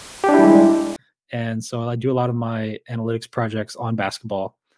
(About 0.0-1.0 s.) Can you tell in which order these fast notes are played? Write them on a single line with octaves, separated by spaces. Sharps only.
G4 D4 E4 G3 G#3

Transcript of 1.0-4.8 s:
And so I do a lot of my analytics projects on basketball.